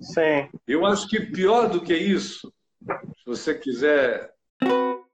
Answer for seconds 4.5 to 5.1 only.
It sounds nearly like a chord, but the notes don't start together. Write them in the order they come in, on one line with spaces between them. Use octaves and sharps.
C4 F#4 B4